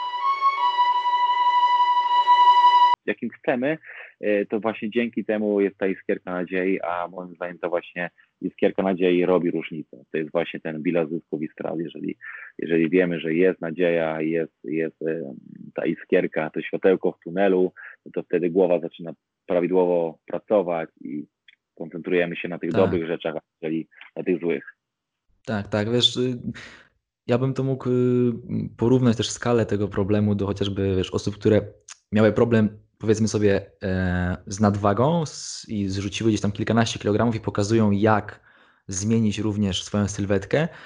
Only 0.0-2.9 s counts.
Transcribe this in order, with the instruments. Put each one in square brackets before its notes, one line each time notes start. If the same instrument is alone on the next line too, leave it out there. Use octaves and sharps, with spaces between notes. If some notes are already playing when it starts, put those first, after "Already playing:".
Already playing: [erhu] B5
C#6
B5
B5
B5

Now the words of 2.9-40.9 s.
jakim chcemy, y, to właśnie dzięki temu jest ta iskierka nadziei, a moim zdaniem to właśnie iskierka nadziei robi różnicę. To jest właśnie ten bilans zysków i strat. Jeżeli, jeżeli wiemy, że jest nadzieja, jest, jest ta iskierka, to światełko w tunelu, no to wtedy głowa zaczyna prawidłowo pracować i koncentrujemy się na tych tak. dobrych rzeczach, czyli na tych złych. Tak, tak. Wiesz, y, ja bym to mógł y, porównać też skalę tego problemu do chociażby wiesz, osób, które miały problem powiedzmy sobie e, z nadwagą i zrzuciły gdzieś tam kilkanaście kilogramów i pokazują jak zmienić również swoją sylwetkę,